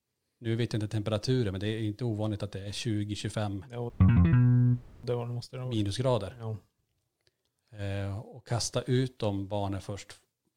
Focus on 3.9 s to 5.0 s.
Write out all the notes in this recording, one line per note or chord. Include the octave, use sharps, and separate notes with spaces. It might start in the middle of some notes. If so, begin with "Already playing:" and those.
F#2
A#2
F2
E3
B2